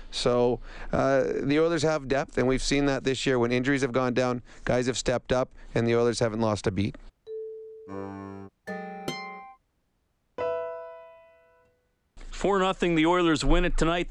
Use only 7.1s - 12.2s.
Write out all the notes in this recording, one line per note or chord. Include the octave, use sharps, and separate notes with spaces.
A4
G2
F#3 G#3 F#4 A4 D#5 G5 A6
C6
B4 E5